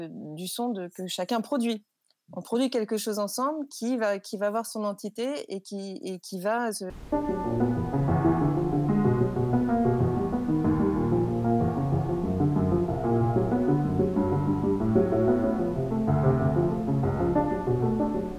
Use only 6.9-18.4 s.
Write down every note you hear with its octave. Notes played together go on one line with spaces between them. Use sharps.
D4
F#3
A#2
B3
E2
C#3
E2
E3
D3
F3
D3
G#3
B2
F#3
B2
B3
A#3
B2
E2
G3
B3
D#3
D#2
G3
A#2
F3
A#2
A#3
E2
C#3
E2
F3
F#2
D3
F#2
F3
C2
A#2
C2
F#3
B3
D3
F#2
F#3
G2
D3
G2
G3
A2
F#3
A2
B3
C#4
F3
C3
A3
D2
C3
D2
F3
A3
C#3
C#2
F3
D4
F#3
B2
A3
D4
F#3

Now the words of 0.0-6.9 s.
du son que chacun produit on produit quelque chose ensemble qui va, qui va avoir son entité et qui, et qui, va,